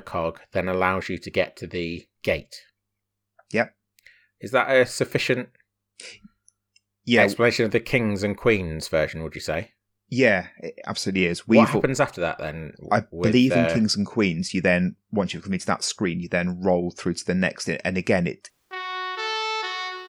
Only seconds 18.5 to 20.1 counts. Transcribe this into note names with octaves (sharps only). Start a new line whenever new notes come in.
F#4
A4
F#4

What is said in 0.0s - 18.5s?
cog then allows you to get to the gate. Yep. Is that a sufficient Yeah, explanation of the kings and queens version? Would you say? Yeah, it absolutely is. what We've happens after that then? I with, believe in uh, Kings and Queens. You then, once you've completed that screen, you then roll through to the next. And again, it